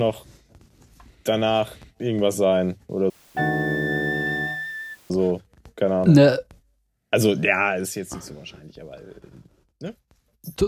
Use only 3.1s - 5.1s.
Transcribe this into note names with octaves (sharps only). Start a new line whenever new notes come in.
D2 D#3 F#5 A6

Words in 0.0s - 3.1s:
noch danach irgendwas sein oder